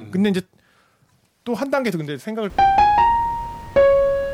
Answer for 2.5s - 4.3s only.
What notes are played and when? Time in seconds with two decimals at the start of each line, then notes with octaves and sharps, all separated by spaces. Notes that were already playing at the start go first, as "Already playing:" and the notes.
2.58 G5
2.78 G#5
2.98 A#5
3.76 C#5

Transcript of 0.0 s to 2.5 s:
근데 이제 또한 단계 더 근데 생각을